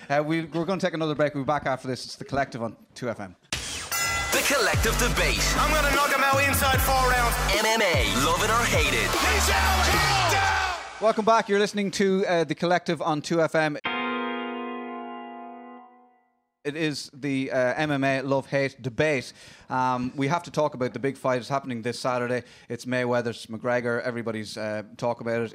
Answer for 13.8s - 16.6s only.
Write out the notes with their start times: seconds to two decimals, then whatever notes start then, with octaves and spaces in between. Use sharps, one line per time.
13.85 B3 F4 G#4 A#4 C5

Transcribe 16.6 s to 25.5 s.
It is the uh, MMA love hate debate. Um, we have to talk about the big fight. that's happening this Saturday. It's Mayweather's McGregor. Everybody's uh, talk about it.